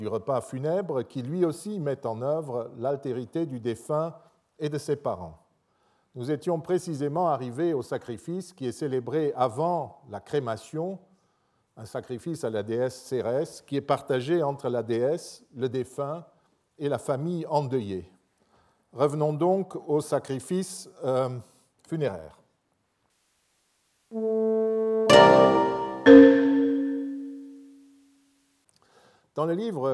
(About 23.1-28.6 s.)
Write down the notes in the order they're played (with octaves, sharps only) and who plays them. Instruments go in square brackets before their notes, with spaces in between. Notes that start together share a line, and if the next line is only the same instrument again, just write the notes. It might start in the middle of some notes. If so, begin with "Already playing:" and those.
[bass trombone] A3
[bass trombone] C2 [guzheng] A#4 D5
[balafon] C#4 A#4 C5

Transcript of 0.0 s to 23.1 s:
du repas funèbre qui lui aussi met en œuvre l'altérité du défunt et de ses parents. Nous étions précisément arrivés au sacrifice qui est célébré avant la crémation, un sacrifice à la déesse Cérès qui est partagé entre la déesse, le défunt et la famille endeuillée. Revenons donc au sacrifice euh, funéraire.